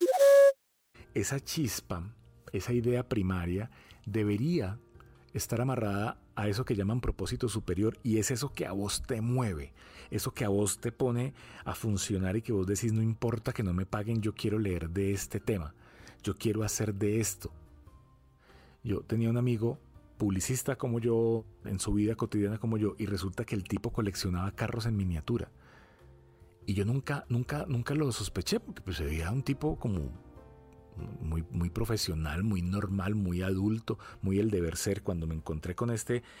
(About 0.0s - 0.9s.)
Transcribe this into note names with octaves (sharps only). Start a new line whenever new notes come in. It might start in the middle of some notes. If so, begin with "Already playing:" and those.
F4
C5
F#5
C#5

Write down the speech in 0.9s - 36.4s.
esa chispa, esa idea primaria, debería estar amarrada a eso que llaman propósito superior y es eso que a vos te mueve, eso que a vos te pone a funcionar y que vos decís no importa que no me paguen, yo quiero leer de este tema, yo quiero hacer de esto. Yo tenía un amigo publicista como yo, en su vida cotidiana como yo, y resulta que el tipo coleccionaba carros en miniatura. Y yo nunca, nunca, nunca lo sospeché porque pues se veía un tipo como muy, muy profesional, muy normal, muy adulto, muy el deber ser. Cuando me encontré con, este,